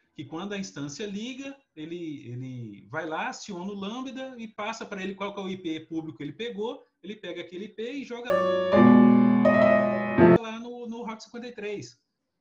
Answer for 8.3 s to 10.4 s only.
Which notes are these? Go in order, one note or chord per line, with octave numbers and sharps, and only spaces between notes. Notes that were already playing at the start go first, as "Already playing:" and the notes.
Already playing: F#3 C#5 D5
B2 G#3 D5
D#5
E5
D#5
C3 F3 A3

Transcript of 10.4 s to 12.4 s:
lá no, no Route 53.